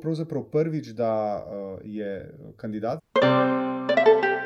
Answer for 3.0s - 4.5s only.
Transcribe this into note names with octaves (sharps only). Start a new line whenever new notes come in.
C5
C3 G3 C4 D5
D5
E5
A4
G4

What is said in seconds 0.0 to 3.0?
pravzaprav prvič, da uh, je kandidat